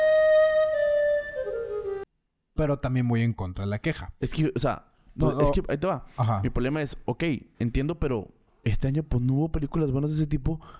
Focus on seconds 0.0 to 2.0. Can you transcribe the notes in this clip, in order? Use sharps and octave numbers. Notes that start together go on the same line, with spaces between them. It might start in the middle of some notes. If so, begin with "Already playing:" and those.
Already playing: D#5
D5
C5
G#4
A#4
G#4
G4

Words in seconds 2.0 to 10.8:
pero también voy en contra de la queja. Es que, o sea, No, pues, es que ahí te va. Ajá. Mi problema es, ok, entiendo, pero este año pues no hubo películas buenas de ese tipo.